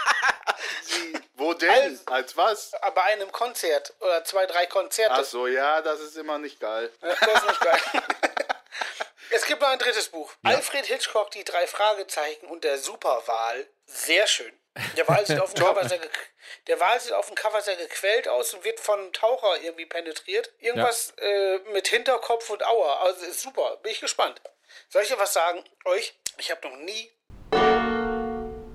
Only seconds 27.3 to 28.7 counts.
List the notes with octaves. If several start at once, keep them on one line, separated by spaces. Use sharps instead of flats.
A#3 F#4 A4